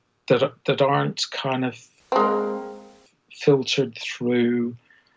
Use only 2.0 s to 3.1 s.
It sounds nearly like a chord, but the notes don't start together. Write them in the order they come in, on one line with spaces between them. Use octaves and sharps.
C4 G#3 A#3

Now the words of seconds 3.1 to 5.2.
filtered through